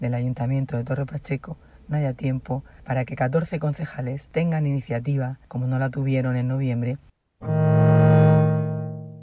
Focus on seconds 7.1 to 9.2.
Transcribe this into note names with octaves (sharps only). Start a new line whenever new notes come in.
A2 D#3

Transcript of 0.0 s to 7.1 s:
del Ayuntamiento de Torre Pacheco no haya tiempo para que 14 concejales tengan iniciativa, como no la tuvieron en noviembre,